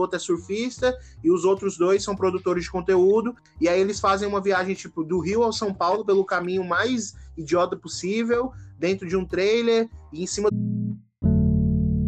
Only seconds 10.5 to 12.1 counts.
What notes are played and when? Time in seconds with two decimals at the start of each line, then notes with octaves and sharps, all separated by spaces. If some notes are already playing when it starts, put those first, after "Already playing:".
Already playing: A#2 F3 G#3 B3
11.22 G1 F2 D3 F#3 A3